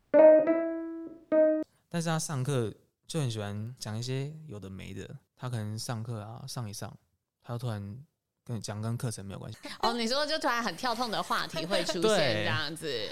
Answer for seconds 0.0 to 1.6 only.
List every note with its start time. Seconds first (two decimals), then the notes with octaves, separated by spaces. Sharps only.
0.14 D4
0.19 D#4
0.47 E4
1.32 D#4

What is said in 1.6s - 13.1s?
嗯、但是他上课就很喜欢讲一些有的没的，他可能上课啊上一上，他就突然跟你讲跟课程没有关系。哦，你说就突然很跳痛的话题会出现这样子，